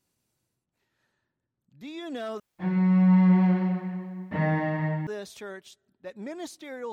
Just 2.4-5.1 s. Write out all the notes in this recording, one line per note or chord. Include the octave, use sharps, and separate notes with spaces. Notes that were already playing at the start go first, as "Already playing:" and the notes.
F#3
D#3